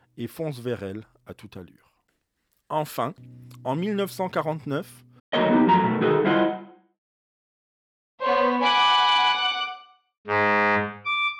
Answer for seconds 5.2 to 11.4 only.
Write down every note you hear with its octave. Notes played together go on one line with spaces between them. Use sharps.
D#3 F#3 A3 A#3 C#5 D#5
B3 D#4 G4
F#2 F3 F#3 A3 A#5
B2 A3
D#3 D#4 F#4 G#4 A4
G3 E4 F4 C5 D#5 F#5
B3 C5 C#5
F#5 G#5 B5 D6 F#6
G#2
D6